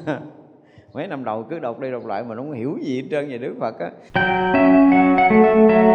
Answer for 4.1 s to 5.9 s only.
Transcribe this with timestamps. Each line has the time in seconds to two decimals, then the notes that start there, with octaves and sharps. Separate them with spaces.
4.16 F#3 G5
4.54 C#4 E5
4.92 F#3 F#5
5.18 F#5
5.30 A3
5.44 E5
5.69 F#3 E5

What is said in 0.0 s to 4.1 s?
mấy năm đầu cứ đọc đi đọc lại mà không hiểu gì hết trơn về Đức Phật á.